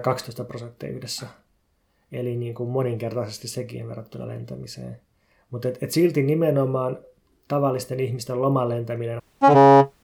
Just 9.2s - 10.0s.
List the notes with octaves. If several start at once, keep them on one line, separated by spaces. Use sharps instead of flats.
C#4
D3
C#3